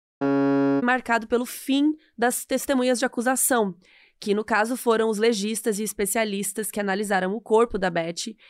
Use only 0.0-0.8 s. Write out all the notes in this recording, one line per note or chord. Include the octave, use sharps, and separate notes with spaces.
C#3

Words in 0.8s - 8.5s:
marcado pelo fim das testemunhas de acusação, que no caso foram os legistas e especialistas que analisaram o corpo da Beth